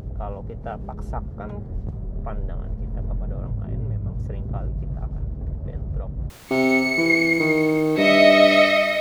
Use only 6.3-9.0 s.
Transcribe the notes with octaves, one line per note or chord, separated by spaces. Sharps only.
C3 C#7
E3
D#3
G2 D#5 E5 C#7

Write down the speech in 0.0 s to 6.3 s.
kalau kita paksakan pandangan kita kepada orang lain memang sering kali kita akan bentrok